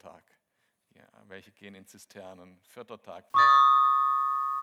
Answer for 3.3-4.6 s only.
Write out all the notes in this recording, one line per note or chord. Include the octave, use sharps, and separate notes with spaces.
C#6 D#6 A6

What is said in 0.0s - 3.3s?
Tag, ja, welche gehen in Zisternen. Vierter Tag,